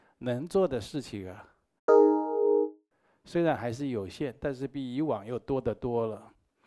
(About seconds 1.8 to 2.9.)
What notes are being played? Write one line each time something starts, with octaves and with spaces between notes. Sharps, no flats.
D#4 G#4 A#4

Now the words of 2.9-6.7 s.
虽然还是有限，但是比以往又多得多了。